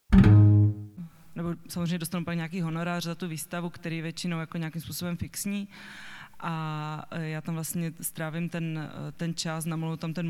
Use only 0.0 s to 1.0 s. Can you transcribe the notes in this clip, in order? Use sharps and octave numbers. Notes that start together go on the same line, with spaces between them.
G3
A#2
G#2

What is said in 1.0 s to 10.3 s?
nebo samozřejmě dostanu pak nějaký honorář za tu výstavu, který je většinou jako nějakým způsobem fixní a e, já tam vlastně strávím ten, e, ten čas, namluvu tam ten